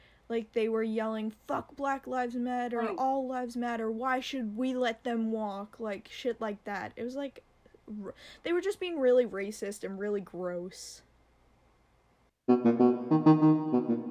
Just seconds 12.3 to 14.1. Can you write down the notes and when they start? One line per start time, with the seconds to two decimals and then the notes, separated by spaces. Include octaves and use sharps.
12.48 B2
12.65 A#2
12.80 B2
13.10 D#3
13.26 D#3
13.41 D#3
13.73 B2
13.88 A#2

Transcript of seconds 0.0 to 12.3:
like they were yelling fuck black lives matter Right. all lives matter why should we let them walk like shit like that it was like r- they were just being really racist and really gross.